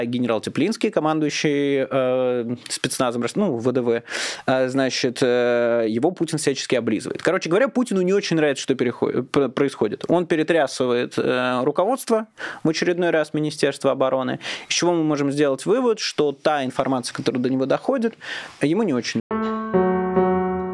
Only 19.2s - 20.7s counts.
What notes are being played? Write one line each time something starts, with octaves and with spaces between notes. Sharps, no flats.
A3
F#3
F#3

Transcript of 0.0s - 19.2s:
генерал Теплинский, командующий э, спецназом, ну, ВДВ, э, значит, э, его Путин всячески облизывает. Короче говоря, Путину не очень нравится, что происходит. Он перетрясывает э, руководство, в очередной раз Министерство обороны, из чего мы можем сделать вывод, что та информация, которая до него доходит, ему не очень